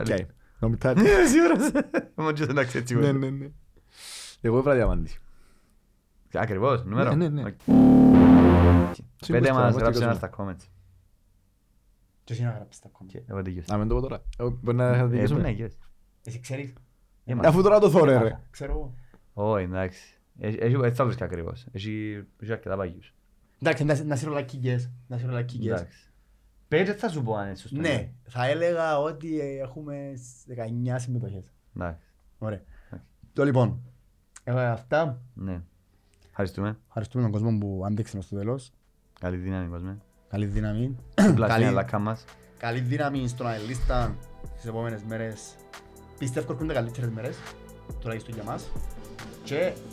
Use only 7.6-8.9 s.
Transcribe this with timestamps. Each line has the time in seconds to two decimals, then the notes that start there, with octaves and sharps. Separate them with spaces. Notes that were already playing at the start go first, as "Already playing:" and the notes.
7.68 D1
8.13 F2